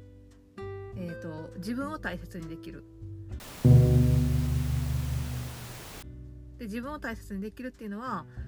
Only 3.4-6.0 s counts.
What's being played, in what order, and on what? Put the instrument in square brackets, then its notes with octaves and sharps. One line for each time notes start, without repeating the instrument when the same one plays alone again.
[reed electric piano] D2 B2